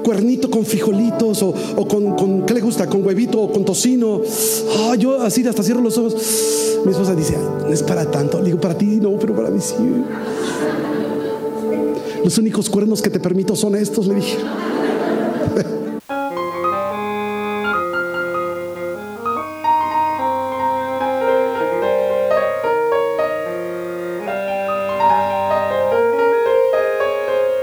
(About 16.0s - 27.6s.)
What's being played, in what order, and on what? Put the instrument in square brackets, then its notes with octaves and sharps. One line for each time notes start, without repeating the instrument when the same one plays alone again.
[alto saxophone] C#4 [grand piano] G#5
[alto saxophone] F3
[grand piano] C6
[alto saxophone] F3 [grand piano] C#6
[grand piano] D#6
[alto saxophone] G3
G#3
[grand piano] F6
[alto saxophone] F3 [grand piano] D#6
[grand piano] F6
F6
D#6
[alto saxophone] F3
F3
G#3
A#3
[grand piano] D#6
[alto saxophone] D#4 [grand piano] C#6
[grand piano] A#5
C6
A#5
[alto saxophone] C4 [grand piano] A#5
[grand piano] C6
A#5
[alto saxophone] C4 [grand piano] G#5
[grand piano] A#4
C5
A#4
[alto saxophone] D#3
F3
[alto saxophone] G3 [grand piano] C5
[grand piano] C5
D#5
C#5
[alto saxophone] D#3 [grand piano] A#4
[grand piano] C#5
D#5
[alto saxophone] F3
G#3
[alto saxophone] G3 [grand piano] F5
[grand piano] G5
D#6
C6
A#5
[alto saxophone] G3 [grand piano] G#5
[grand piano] G5
D#5
C5
[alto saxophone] A#3 [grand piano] A#4
[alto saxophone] C#4
[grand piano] A#4
[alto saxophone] G#4
[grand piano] C5
[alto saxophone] A#4
[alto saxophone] G#4 [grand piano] D#5
[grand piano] C#5
C5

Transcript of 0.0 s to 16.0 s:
cuernito con frijolitos o, con, ¿qué le gusta? Con huevito o con tocino. Ah, yo así hasta cierro los ojos. Mi esposa dice, no es para tanto. Le digo, para ti no, pero para mí sí. Los únicos cuernos que te permito son estos, le dije.